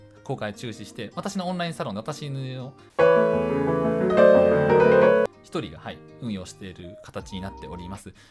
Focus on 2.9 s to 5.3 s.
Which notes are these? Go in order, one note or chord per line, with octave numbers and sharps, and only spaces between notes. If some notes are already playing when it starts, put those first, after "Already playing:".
E3 B4 C#5
A3
E2
C#3
E3
A3
F#3
D#5
A3 C5 D5
F2
D3
F#3 A#4
A3 B4
C5
A3 B4 C#5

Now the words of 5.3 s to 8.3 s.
一人が、はい、運用している形になっております。